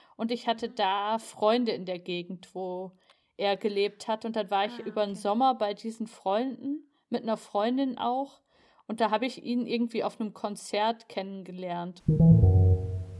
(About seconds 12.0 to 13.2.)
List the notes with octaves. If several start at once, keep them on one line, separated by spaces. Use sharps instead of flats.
D#3
E3
A2
F#2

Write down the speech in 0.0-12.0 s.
und ich hatte da Freunde in der Gegend, wo er gelebt hat. Und dann war ich ah, über den Sommer bei diesen Freunden, mit einer Freundin auch. Und da habe ich ihn irgendwie auf einem Konzert kennengelernt.